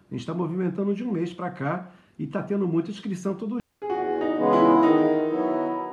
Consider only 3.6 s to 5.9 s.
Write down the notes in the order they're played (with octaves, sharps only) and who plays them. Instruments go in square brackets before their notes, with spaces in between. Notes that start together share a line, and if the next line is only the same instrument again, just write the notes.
[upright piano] G#4
[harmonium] E2 [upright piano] F#4
[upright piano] D#4
[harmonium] C#3 E3 G#3 B3
[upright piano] E4
[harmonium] D#3 [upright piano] D#4
[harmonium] F#3 B3 E4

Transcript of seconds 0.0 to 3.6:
A gente está movimentando de um mês para cá e está tendo muita inscrição todo